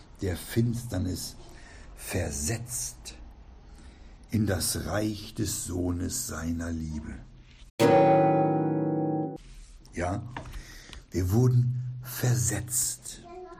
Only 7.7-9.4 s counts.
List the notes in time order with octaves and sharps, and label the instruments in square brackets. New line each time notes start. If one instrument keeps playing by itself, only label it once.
[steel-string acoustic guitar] A2 D#3 F#3 A3 C#4 B4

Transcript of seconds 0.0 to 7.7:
der Finsternis versetzt in das Reich des Sohnes seiner Liebe.